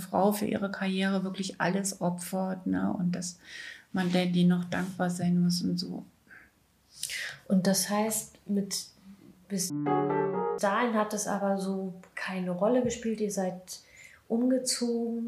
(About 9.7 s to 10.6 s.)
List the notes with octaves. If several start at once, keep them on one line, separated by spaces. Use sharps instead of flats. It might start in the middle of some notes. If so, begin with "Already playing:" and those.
Already playing: D3
F#3 F#4 G#4
G4 A4
F#3 G#4 A#4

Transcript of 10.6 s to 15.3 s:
dahin hat das aber so keine Rolle gespielt. Ihr seid umgezogen